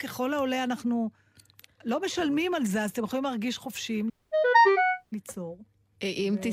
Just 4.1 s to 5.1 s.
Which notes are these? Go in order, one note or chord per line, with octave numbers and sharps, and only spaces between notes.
D#5
B4
A#5
G4
F#5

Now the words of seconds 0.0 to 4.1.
ככל העולה, אנחנו לא משלמים על זה, אז אתם יכולים להרגיש חופשיים